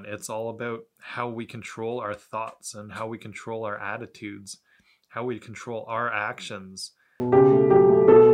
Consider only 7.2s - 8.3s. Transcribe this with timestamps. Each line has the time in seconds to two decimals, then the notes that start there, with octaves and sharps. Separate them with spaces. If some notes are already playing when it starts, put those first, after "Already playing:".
Already playing: B2
7.32 C#3 G4
7.52 A3
7.70 F#3 G4
7.89 A3
8.08 B2 A4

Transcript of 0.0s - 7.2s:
It's all about how we control our thoughts and how we control our attitudes, how we control our actions,